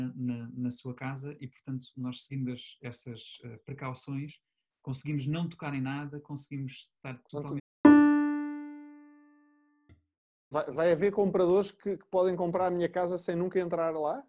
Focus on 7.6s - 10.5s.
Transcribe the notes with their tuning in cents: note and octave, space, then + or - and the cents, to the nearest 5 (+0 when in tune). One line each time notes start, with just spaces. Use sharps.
D4 +0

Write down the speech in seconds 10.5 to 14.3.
Vai, vai, haver compradores que, que, podem comprar a minha casa sem nunca entrar lá?